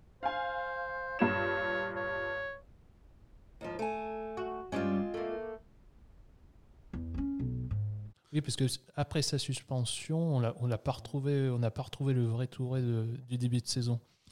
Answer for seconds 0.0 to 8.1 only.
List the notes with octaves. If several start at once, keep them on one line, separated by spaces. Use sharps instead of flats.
C5 F5 G#5
G2 A#2 C#5 E7
C#5
D#2 G#2 F3
A3 G#5
F#4
G2 G3 G#3 C4 C#4 F4
A3 A#3
E2
B3 C#4
B1
G#2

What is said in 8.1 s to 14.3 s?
Oui, parce que après sa suspension, on l'a- on pas retrouvé, on n'a pas retrouvé le vrai Touré de- du début de saison.